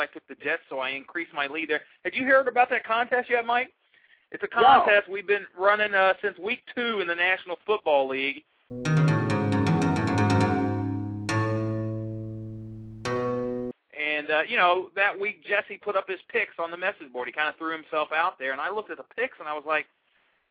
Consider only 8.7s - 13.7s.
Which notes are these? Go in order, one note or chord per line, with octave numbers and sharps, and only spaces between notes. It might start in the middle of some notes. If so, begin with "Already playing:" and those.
Already playing: B2
D#3
C#3
A2
G#2
F#2
E2
F#2
A2
G#2
G#2
F#2
G#2
A2
B2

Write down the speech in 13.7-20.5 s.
And, uh, you know, that week Jesse put up his picks on the message board. He kind of threw himself out there. And I looked at the picks and I was like,